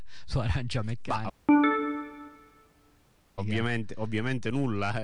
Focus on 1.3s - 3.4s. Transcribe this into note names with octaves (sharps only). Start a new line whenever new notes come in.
D4
A4